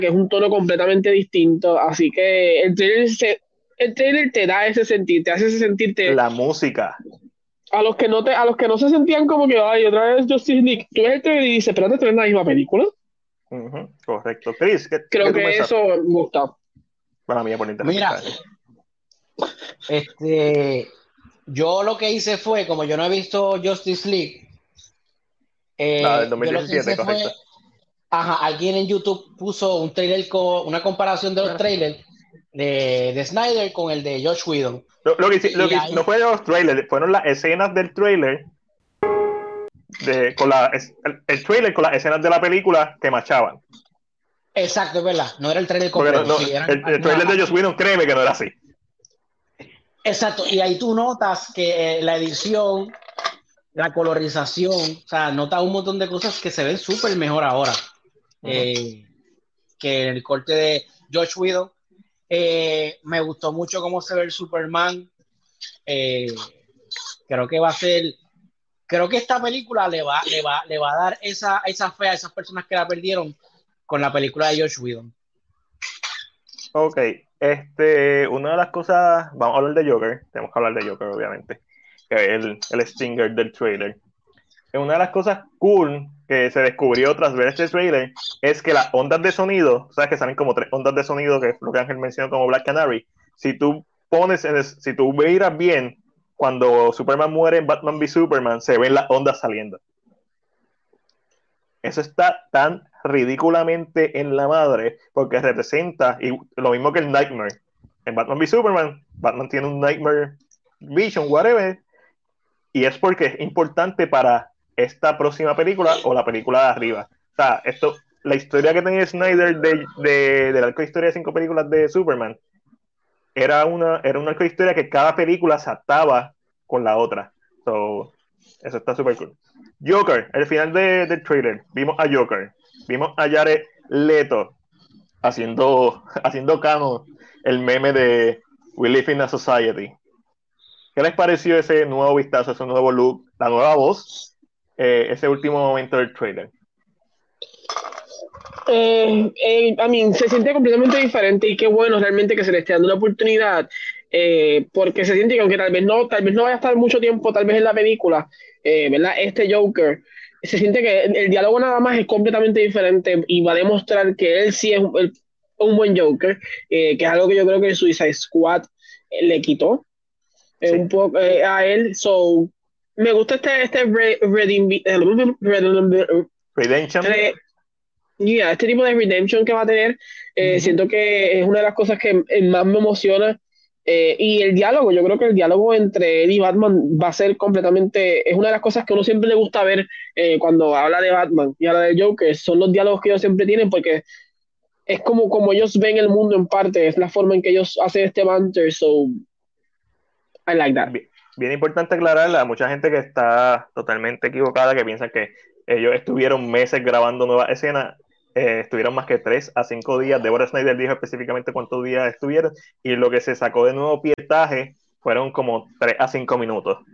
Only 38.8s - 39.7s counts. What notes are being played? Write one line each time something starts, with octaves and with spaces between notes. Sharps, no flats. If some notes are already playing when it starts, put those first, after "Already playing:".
G#4